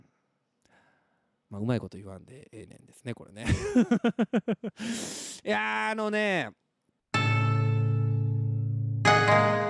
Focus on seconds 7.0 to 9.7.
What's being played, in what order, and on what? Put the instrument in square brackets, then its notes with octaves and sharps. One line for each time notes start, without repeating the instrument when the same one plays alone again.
[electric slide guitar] A2 C#3 [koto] A4
[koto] G#4 D#5 F#5
G#3 A#3